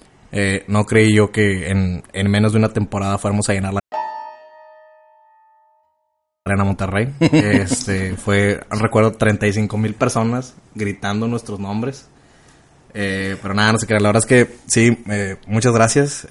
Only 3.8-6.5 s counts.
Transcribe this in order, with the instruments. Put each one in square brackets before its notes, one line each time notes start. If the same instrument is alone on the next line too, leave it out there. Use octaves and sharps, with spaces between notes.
[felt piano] D#5 A5 A#5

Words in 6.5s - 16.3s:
Arena Monterrey. Este, fue, recuerdo, 35 mil personas gritando nuestros nombres. Eh, pero nada, no se crean. La verdad es que sí, eh, muchas gracias.